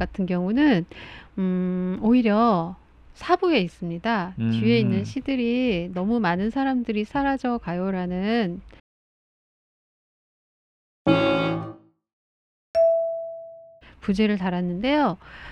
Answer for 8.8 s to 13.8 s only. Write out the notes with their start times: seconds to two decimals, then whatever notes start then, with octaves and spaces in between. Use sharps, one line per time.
11.07 A1 D2 C#4
12.75 E5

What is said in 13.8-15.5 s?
부제를 달았는데요.